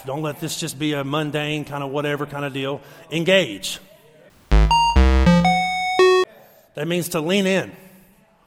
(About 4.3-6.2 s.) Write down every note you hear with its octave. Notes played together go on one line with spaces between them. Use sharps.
G#1
A#5
C2
F3
F#5
F#4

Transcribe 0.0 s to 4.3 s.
Don't let this just be a mundane kind of whatever kind of deal. Engage.